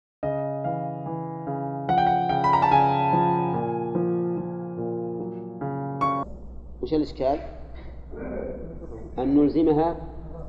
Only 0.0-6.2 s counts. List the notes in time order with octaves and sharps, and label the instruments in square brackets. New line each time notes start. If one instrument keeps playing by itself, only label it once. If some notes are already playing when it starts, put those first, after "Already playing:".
[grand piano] C#3 D#5
E3 F5
E3
C#3
F3 F#5
G5
F#5
C#3 G5
B5
A#5
A5
C#3 G#5
F3
A#2
F3
F3
A#2
F#3
C#3
C#3 C#6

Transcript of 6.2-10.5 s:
وش الإشكال؟ أن نلزمها